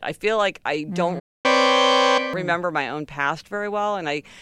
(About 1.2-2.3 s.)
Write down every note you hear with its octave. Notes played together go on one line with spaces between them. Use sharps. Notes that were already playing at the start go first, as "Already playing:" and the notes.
C4 B4 C#5 D5 G5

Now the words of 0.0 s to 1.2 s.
I feel like I don't mm.